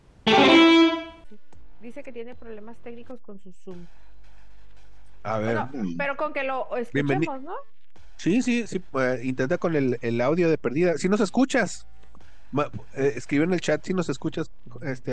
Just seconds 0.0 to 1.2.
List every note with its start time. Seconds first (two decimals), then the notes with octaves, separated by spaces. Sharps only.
0.27 A3
0.33 G4
0.38 C#4
0.43 C4
0.48 E4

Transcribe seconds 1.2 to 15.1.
sí. Dice que tiene problemas técnicos con su Zoom. A ver. Bueno, pero con que lo Bienveni- escuchemos, ¿no? Sí, sí, sí. pues, intenta con el, el audio de perdida. Si nos escuchas, Ma- eh, escribe en el chat si nos escuchas, este